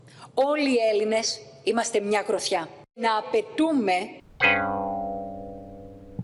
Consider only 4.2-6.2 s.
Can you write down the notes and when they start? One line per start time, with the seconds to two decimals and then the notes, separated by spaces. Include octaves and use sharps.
4.40 G2 C#4 G#4 B4 C5 F#5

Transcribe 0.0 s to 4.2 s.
όλοι οι Έλληνες είμαστε μια κροθιά. Να απαιτούμε